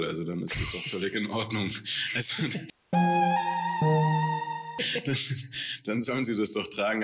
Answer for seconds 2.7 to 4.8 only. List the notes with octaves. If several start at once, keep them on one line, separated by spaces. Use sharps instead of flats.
F3 G#5
A#5
D#3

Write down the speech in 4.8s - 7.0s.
dann, dann sollen sie das doch tragen.